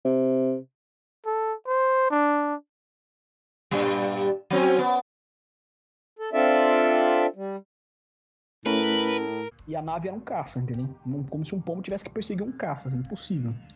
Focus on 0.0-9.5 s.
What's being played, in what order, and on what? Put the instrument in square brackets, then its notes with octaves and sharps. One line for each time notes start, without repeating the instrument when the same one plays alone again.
[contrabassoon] C3
[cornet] A4
C5
D4
[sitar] G2 A#2 G3
F#3 C4 C#4
B3
[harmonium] A4
C4 D4 F4 A4 D5 E5
G3
[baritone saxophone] A2 [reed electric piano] A3 C#4 E4 [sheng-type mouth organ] A#4 [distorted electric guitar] B4